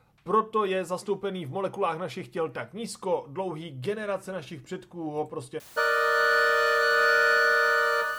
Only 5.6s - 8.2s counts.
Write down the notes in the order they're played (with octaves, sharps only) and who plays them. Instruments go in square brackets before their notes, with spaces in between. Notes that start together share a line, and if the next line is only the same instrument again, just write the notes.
[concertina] A#4 D5 D#5 F#6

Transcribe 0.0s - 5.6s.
Proto je zastoupený v molekulách našich těl tak nízko, dlouhý generace našich předků ho prostě